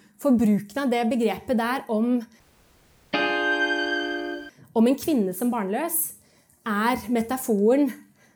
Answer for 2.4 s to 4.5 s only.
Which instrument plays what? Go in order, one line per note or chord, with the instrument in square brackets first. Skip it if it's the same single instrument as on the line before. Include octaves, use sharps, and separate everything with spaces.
[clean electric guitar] D4 F4 G#4 [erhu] G6